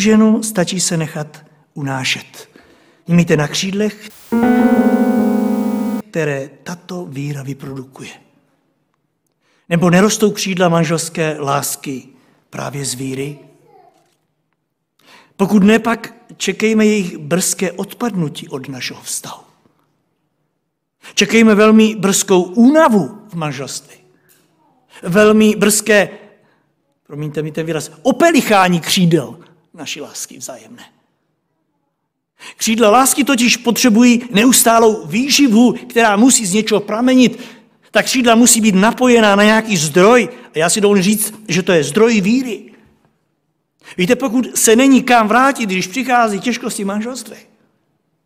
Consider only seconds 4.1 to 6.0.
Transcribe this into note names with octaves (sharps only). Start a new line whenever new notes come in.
A#3
A3 B3
A#3 C4
G#3
G#3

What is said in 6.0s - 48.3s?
které tato víra vyprodukuje. Nebo nerostou křídla manželské lásky právě z víry? Pokud ne, pak čekejme jejich brzké odpadnutí od našeho vztahu. Čekejme velmi brzkou únavu v manželství. Velmi brzké, promiňte mi ten výraz, opelichání křídel naší lásky vzájemné. Křídla lásky totiž potřebují neustálou výživu, která musí z něčeho pramenit. Ta křídla musí být napojená na nějaký zdroj. A já si dovolím říct, že to je zdroj víry. Víte, pokud se není kam vrátit, když přichází těžkosti manželství,